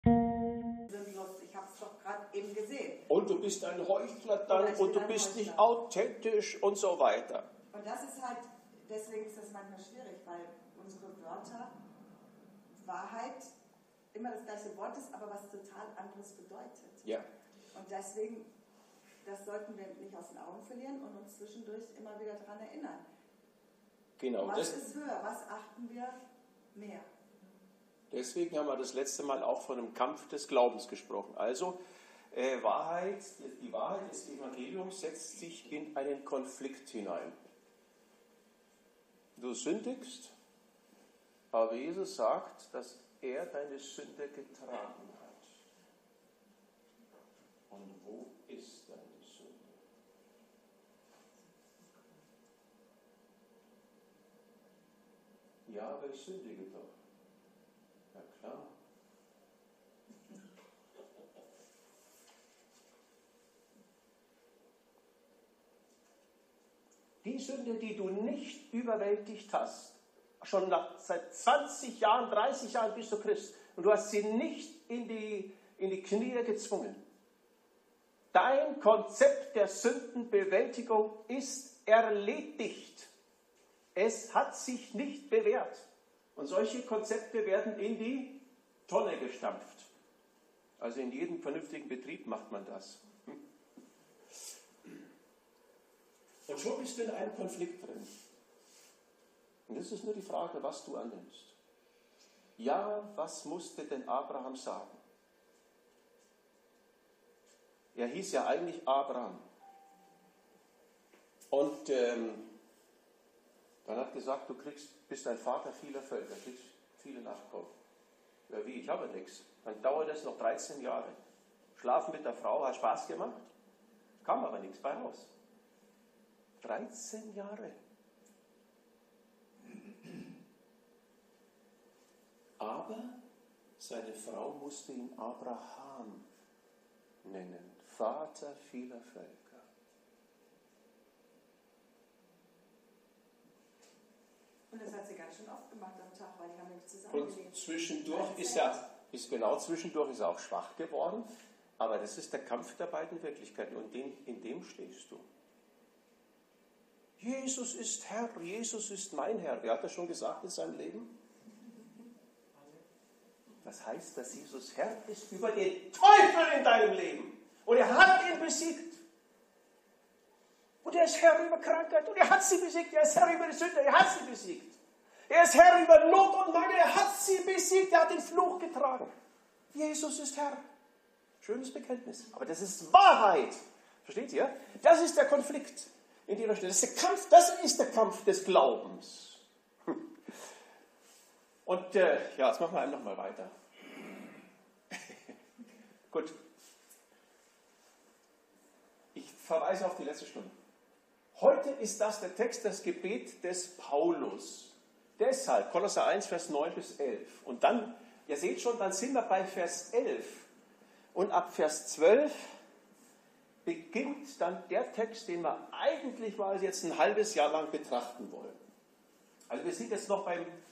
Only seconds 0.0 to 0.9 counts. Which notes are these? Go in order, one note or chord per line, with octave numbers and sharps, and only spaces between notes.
A#3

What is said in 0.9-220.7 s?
sündlos, ich habe es doch gerade eben gesehen. Und du bist ein Heuchler dann und du bist Heuchler. nicht authentisch und so weiter. Und das ist halt, deswegen ist das manchmal schwierig, weil unsere Wörter Wahrheit immer das gleiche Wort ist, aber was total anderes bedeutet. Ja. Und deswegen, das sollten wir nicht aus den Augen verlieren und uns zwischendurch immer wieder daran erinnern. Genau. Was ist höher? Was achten wir mehr? Deswegen haben wir das letzte Mal auch von einem Kampf des Glaubens gesprochen. Also äh, Wahrheit, die Wahrheit des Evangeliums setzt sich in einen Konflikt hinein. Du sündigst, aber Jesus sagt, dass er deine Sünde getragen hat. Und wo ist deine Sünde? Ja, aber ich sündige doch. Ja klar. Die Sünde, die du nicht überwältigt hast, schon seit 20 Jahren, 30 Jahren bist du Christ und du hast sie nicht in die, in die Knie gezwungen. Dein Konzept der Sündenbewältigung ist erledigt. Es hat sich nicht bewährt. Und solche Konzepte werden in die Tonne gestampft. Also in jedem vernünftigen Betrieb macht man das. Hm? Und schon bist du in einem Konflikt drin. Und es ist nur die Frage, was du annimmst. Ja, was musste denn Abraham sagen? Er hieß ja eigentlich Abraham. Und ähm, dann hat gesagt, du kriegst, bist ein Vater vieler Völker, kriegst viele Nachkommen. Ja, wie, ich habe nichts. Dann dauert es noch 13 Jahre. Schlafen mit der Frau hat Spaß gemacht, kam aber nichts bei raus. 13 Jahre. Aber seine Frau musste ihn Abraham nennen, Vater vieler Völker. Und das hat sie ganz schön oft gemacht am Tag, weil die haben nämlich zusammengelebt. Und zwischendurch ist er, ist genau zwischendurch ist er auch schwach geworden, aber das ist der Kampf der beiden Wirklichkeiten und in, in dem stehst du. Jesus ist Herr, Jesus ist mein Herr. Wer hat das schon gesagt in seinem Leben? Das heißt, dass Jesus Herr ist über den Teufel in deinem Leben. Und er hat ihn besiegt. Und er ist Herr über Krankheit und er hat sie besiegt. Er ist Herr über die Sünde, er hat sie besiegt. Er ist Herr über Not und Mangel, er hat sie besiegt, er hat den Fluch getragen. Jesus ist Herr. Schönes Bekenntnis. Aber das ist Wahrheit. Versteht ihr? Das ist der Konflikt, in dem wir stehen. Das ist der Kampf, das ist der Kampf des Glaubens. Und äh, ja, jetzt machen wir einfach mal weiter. Gut. Ich verweise auf die letzte Stunde. Heute ist das der Text, das Gebet des Paulus. Deshalb, Kolosser 1, Vers 9 bis 11. Und dann, ihr seht schon, dann sind wir bei Vers 11. Und ab Vers 12 beginnt dann der Text, den wir eigentlich mal jetzt ein halbes Jahr lang betrachten wollen. Also wir sind jetzt noch beim